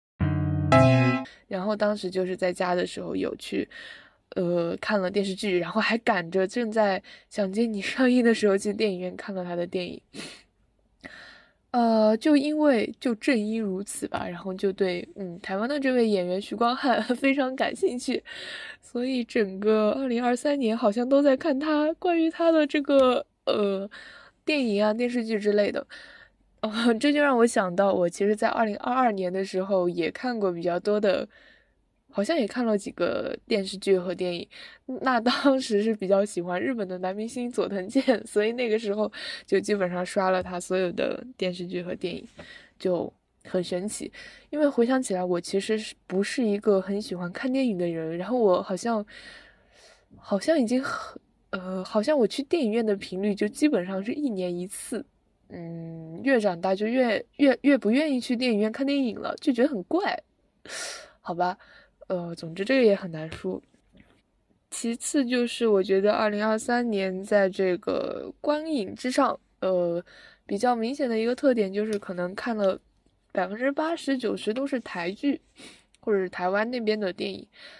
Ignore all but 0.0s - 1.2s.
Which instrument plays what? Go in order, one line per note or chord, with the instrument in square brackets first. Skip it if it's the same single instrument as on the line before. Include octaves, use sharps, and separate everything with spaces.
[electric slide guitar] F#2 D3 D#4
[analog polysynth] B2 D#7 [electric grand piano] C4 E5 G#5